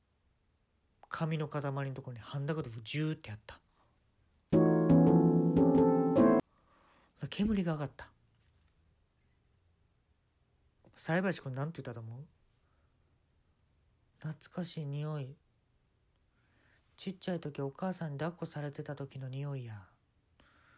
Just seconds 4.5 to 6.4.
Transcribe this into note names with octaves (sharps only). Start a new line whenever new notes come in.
E3 A3 D#4 F4 F#4 C#5
E3 B3 C#4
F3 A4
C4 C#4 G4 A4
C4 A4
A3 B3 D#4 E4 C5 C#5